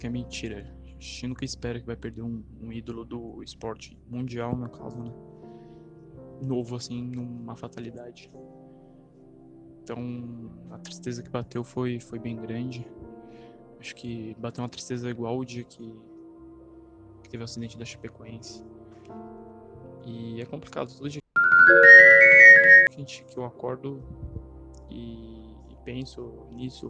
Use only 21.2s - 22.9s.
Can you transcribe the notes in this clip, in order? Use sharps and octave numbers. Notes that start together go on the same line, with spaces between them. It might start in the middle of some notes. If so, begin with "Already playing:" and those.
F6
F#6
F6
F#6
F4 A#4 C#5 G#6
A#6
B6
B6
C#7
B6
A#6
G#6
A#6